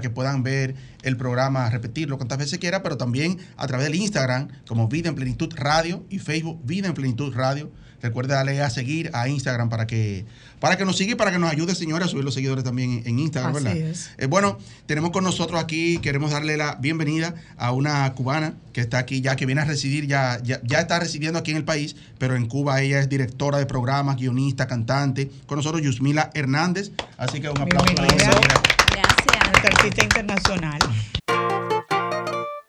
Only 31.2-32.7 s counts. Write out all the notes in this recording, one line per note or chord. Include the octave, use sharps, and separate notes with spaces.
A#2 F3 A#3 A#4
G4
A4
A#2 F3 A#3 G4
D#5
D#5
D5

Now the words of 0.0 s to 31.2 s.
que puedan ver el programa, repetirlo cuantas veces quiera, pero también a través del Instagram como Vida en Plenitud Radio y Facebook Vida en Plenitud Radio. Recuerda darle a seguir a Instagram para que para que nos siga y para que nos ayude, señora, a subir los seguidores también en, Instagram, Así ¿verdad? es. Eh, bueno, tenemos con nosotros aquí, queremos darle la bienvenida a una cubana que está aquí ya, que viene a residir, ya, ya, ya está residiendo aquí en el país, pero en Cuba ella es directora de programas, guionista, cantante. Con nosotros Yusmila Hernández, así que un aplauso. para Bienvenida. ella. Nuestra artista internacional.